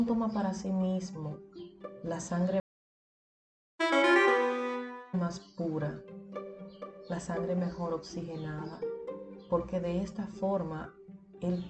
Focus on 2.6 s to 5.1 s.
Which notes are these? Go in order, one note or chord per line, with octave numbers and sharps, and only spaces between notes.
E4
C#4
F4
G4
B3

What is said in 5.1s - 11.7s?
más pura, la sangre mejor oxigenada, porque de esta forma Él